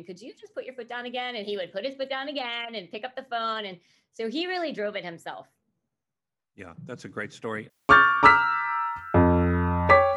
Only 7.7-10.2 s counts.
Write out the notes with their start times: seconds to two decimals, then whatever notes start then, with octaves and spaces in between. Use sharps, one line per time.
7.89 C#6 D6 F6 G6 A6
8.23 A#5 D6 E6 F6 B6
9.14 F2
9.89 C#5 G5 D6 B6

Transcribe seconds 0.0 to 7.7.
Could you just put your foot down again? And he would put his foot down again and pick up the phone. And so he really drove it himself. Yeah, that's a great story.